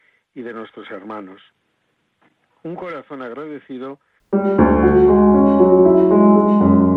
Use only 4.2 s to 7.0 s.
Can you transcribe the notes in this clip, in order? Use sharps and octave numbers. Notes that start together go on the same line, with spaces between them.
G3
D2
F#4
G#3
C#4
F#3
E4
G#3
G#3
F#2